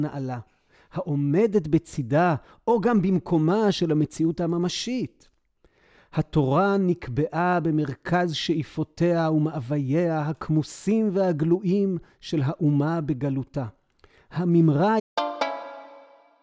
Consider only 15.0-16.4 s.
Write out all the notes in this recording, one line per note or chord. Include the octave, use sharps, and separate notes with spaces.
D4 F4
C#4 E4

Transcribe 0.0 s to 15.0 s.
נעלה, העומדת בצידה או גם במקומה של המציאות הממשית. התורה נקבעה במרכז שאיפותיה ומאווייה הכמוסים והגלויים של האומה בגלותה. הממרה